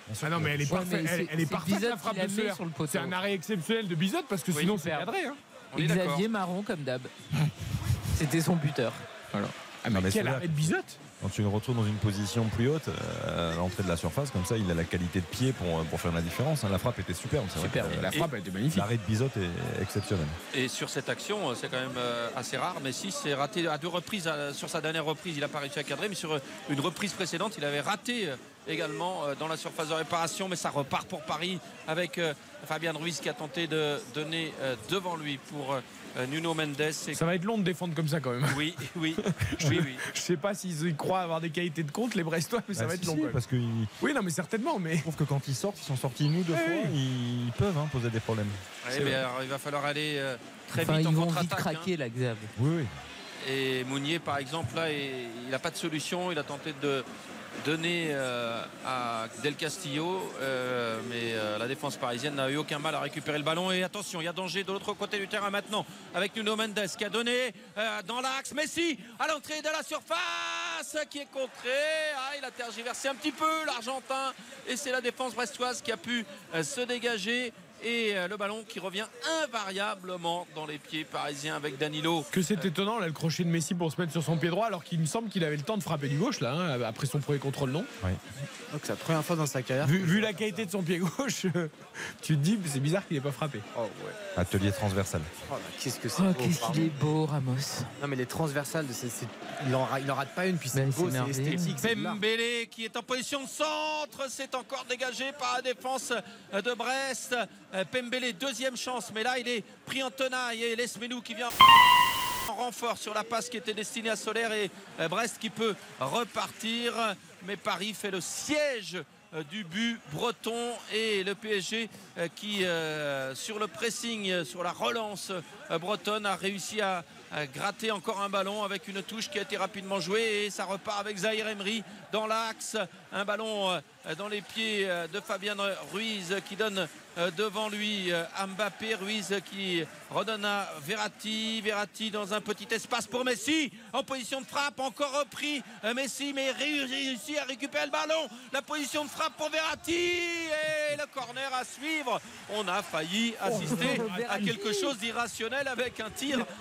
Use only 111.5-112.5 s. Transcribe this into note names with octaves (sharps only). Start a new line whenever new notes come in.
C6
A#5
B5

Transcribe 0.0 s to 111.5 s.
Ah non, mais elle est parfaite, elle, est c'est parfaite la frappe de mis Solaire. sur le poteau. C'est un arrêt exceptionnel de Bizot parce que Oui, sinon c'est cadré. hein. Est. Xavier Marron comme d'hab. C'était son buteur. Ah mais, quel arrêt de Bizot Quand tu le retrouves dans une position plus haute, euh, à l'entrée de la surface, comme ça, il a la qualité de pied pour, pour faire la différence. hein. La frappe était superbe. c'est vrai Super, que, la euh, frappe elle était magnifique. L'arrêt de Bizot est exceptionnel. Et sur cette action, c'est quand même euh, assez rare. Messi s'est raté à deux reprises. euh, Sur sa dernière reprise, il n'a pas réussi à cadrer. Mais sur euh, une reprise précédente, il avait raté euh, également euh, dans la surface de réparation. Mais ça repart pour Paris avec euh, Fabien Ruiz qui a tenté de donner euh, devant lui pour euh, Nuno Mendes. Ça va être long de défendre comme ça quand même. Oui, oui, oui, oui. Je sais pas s'ils croient avoir des qualités de compte, les Brestois, mais ça Bah, va si, être long si, parce que Oui, non, mais certainement, mais. je trouve que quand ils sortent, ils sont sortis ou deux fois, ils peuvent hein, poser des problèmes. Ouais, mais alors, il va falloir aller euh, très Enfin, vite en ils vont vite contre-attaque. hein. craquer, là, Xav. Oui, oui. Et Mounier, par exemple, là, il n'a pas de solution. Il a tenté de donner euh, à Del Castillo, euh, mais euh, la défense parisienne n'a eu aucun mal à récupérer le ballon. Et attention, il y a danger de l'autre côté du terrain maintenant avec Nuno Mendes qui a donné dans l'axe. Messi à l'entrée de la surface qui est contré. Ah, il a tergiversé un petit peu l'Argentin et c'est la défense brestoise qui a pu se dégager. Et euh, le ballon qui revient invariablement dans les pieds parisiens avec Danilo. Que c'est étonnant là le crochet de Messi pour se mettre sur son pied droit alors qu'il me semble qu'il avait le temps de frapper du gauche là hein, après son premier contrôle non? Donc c'est la première fois dans sa carrière. vu, vu la qualité de son pied gauche tu te dis c'est bizarre qu'il n'ait pas frappé Oh ouais. Atelier transversal. Oh, qu'est-ce que c'est Oh, beau, qu'est-ce qu'il est beau, Ramos. Non mais les transversales, c'est- c'est- il, en, ra- il en rate pas une, puis c'est beau, c'est esthétique. Pembele qui est en position de centre, c'est encore dégagé par la défense de Brest. Euh, Pembele, deuxième chance, mais là il est pris en tenaille et Lesmenou qui vient